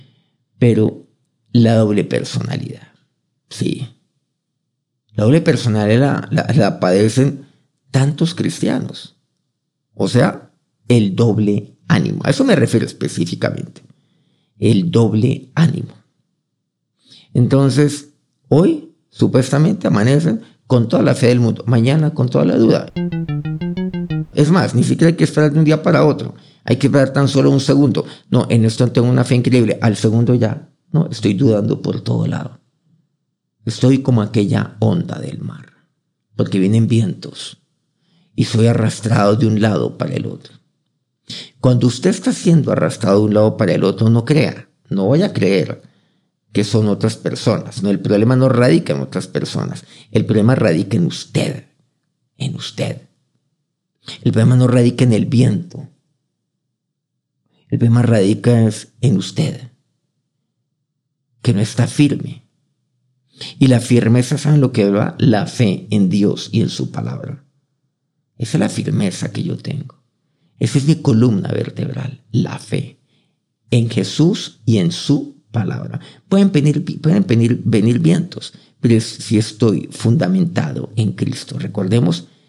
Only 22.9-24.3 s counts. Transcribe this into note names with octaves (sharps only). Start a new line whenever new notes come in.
F3
E3
D3
D#3
F3
F#3
F3
D#3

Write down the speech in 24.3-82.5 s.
Es más, ni siquiera hay que esperar de un día para otro. Hay que esperar tan solo un segundo. No, en esto tengo una fe increíble. Al segundo ya, no, estoy dudando por todo lado. Estoy como aquella onda del mar, porque vienen vientos y soy arrastrado de un lado para el otro. Cuando usted está siendo arrastrado de un lado para el otro, no crea, no vaya a creer que son otras personas. No, el problema no radica en otras personas. El problema radica en usted, en usted. El problema no radica en el viento. El problema radica en usted, que no está firme. Y la firmeza, ¿saben lo que va? La fe en Dios y en su palabra. Esa es la firmeza que yo tengo. Esa es mi columna vertebral, la fe en Jesús y en su palabra. Pueden venir, pueden venir, vientos, pero si estoy fundamentado en Cristo, recordemos